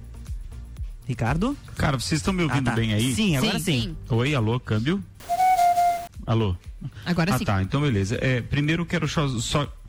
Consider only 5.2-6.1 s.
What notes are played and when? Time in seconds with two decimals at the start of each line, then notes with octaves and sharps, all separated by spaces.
5.29 F5
5.38 F#5
5.57 F5
5.76 F5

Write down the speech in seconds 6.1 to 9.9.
Alô? Agora ah, sim. Ah, tá, então beleza. É, primeiro quero só, só,